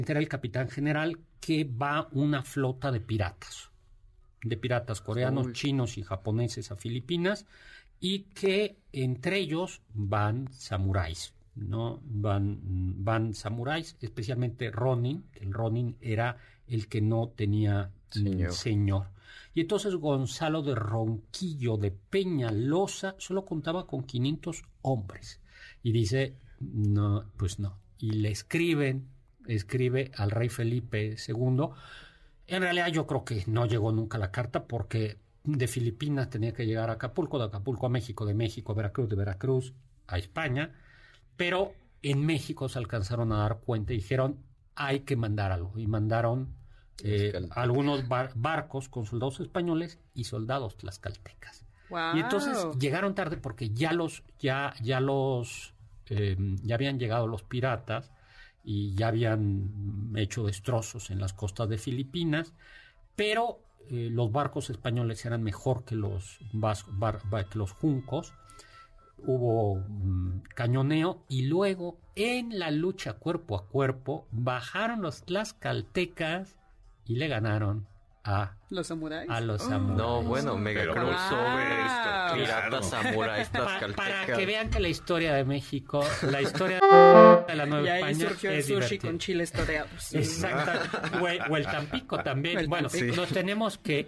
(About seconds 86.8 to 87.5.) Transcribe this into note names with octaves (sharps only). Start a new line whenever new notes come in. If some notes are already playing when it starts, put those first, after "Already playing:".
Already playing: G4
F3
A3